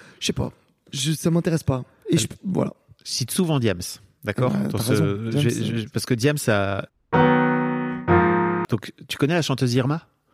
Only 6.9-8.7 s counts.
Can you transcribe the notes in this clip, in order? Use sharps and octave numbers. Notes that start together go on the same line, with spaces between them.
D#3 F#3 B3
G#2 F3 A#3